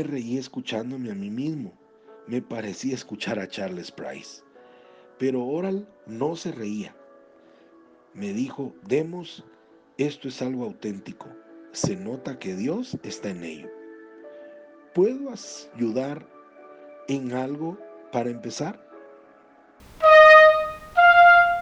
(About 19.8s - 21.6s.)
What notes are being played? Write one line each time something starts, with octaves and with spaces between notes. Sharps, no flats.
D#5
F5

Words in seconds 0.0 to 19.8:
reí escuchándome a mí mismo. Me parecía escuchar a Charles Price. Pero Oral no se reía. Me dijo, Demos, esto es algo auténtico. Se nota que Dios está en ello. ¿Puedo ayudar en algo para empezar?